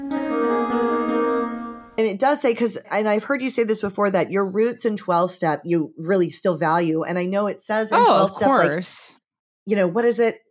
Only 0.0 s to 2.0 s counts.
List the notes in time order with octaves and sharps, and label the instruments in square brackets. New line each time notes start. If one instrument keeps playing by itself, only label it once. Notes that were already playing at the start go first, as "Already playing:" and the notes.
Already playing: [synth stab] C#4
[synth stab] C#4 [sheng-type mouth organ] D#4
[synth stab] C4
[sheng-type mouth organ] A#3
[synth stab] B3
[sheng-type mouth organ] G#4
[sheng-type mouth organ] A#3 [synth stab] B3
[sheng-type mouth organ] D#4
[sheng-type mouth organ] A#3 [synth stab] C4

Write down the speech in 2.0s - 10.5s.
And it does say cuz and I've heard you say this before that your roots in 12 step you really still value and I know it says in oh, 12 of step like course. you know, what is it?